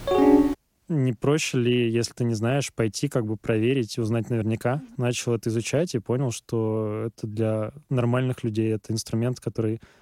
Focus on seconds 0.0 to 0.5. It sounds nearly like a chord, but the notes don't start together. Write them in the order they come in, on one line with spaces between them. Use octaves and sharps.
C#5 F#4 G#4 C#4 D4